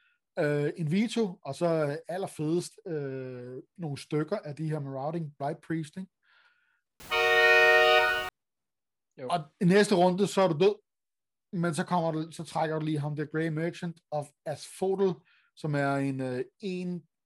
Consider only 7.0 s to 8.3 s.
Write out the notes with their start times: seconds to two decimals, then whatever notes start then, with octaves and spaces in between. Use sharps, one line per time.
7.11 F#4 A#4 D#5 F#5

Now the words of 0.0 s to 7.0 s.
øh, en Vito, og så allerfedest øh, nogle stykker af de her Marauding Blight Priest, ikke?